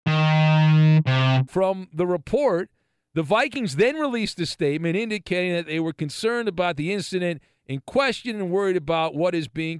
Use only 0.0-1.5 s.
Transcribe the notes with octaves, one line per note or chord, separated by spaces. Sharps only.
D#3
C3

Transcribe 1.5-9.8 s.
from the report. The Vikings then released a statement indicating that they were concerned about the incident in question and worried about what is being